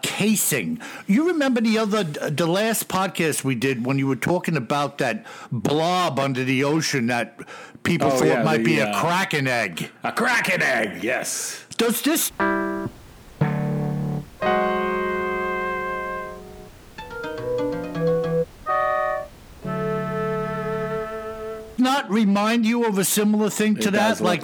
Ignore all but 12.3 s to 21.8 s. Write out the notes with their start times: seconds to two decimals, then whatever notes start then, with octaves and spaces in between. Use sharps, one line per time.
12.40 G3 E4
13.41 D3 F#3 A3
14.42 F#3 G#3 C5 D#5 F#5
16.98 A5
17.10 A#4
17.23 D#4
17.38 B2
17.58 D4
17.72 F3
17.83 D#5
17.95 E3
18.07 F#4
18.24 E3
18.67 F#4 D5 D#5
19.64 D3 F#3 A3 A4